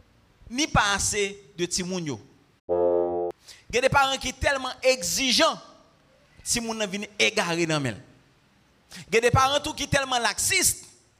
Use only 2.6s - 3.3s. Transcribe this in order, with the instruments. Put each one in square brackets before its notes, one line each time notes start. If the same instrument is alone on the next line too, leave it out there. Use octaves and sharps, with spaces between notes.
[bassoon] F2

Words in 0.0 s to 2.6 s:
ni pas assez de timounio.